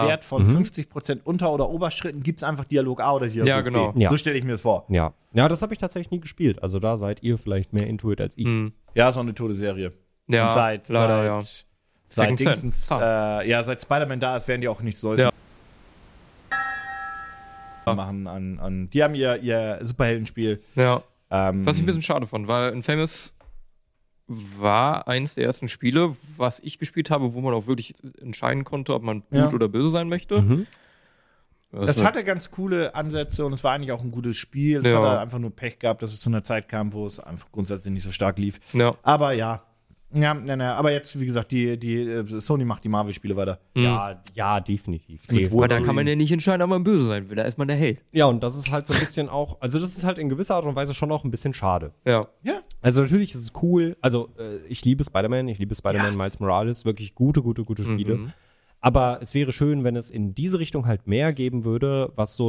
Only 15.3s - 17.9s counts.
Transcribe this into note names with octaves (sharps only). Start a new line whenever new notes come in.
G5 E6 G#6 A#6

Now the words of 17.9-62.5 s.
mehr machen an, an. Die haben ihr, ihr Superheldenspiel. Ja. Ähm, Was ich ein bisschen schade fand, weil Infamous war eins der ersten Spiele, was ich gespielt habe, wo man auch wirklich entscheiden konnte, ob man gut Ja. oder böse sein möchte. Mhm. Das war- hatte ganz coole Ansätze und es war eigentlich auch ein gutes Spiel. Es Ja. hat halt einfach nur Pech gehabt, dass es zu einer Zeit kam, wo es einfach grundsätzlich nicht so stark lief. ja. Aber ja. Ja, na, na, aber jetzt, wie gesagt, die, die äh, Sony macht die Marvel-Spiele weiter. Ja, ja, definitiv. Nee, Aber da kann man ja nicht entscheiden, ob man böse sein will. Da ist man der Held. Ja, und das ist halt so ein bisschen auch, also das ist halt in gewisser Art und Weise schon auch ein bisschen schade. Ja. Ja. Also natürlich ist es cool, also äh, ich liebe Spider-Man, ich liebe Spider-Man Ja. Miles Morales, wirklich gute, gute, gute Spiele. Mhm. Aber es wäre schön, wenn es in diese Richtung halt mehr geben würde, was so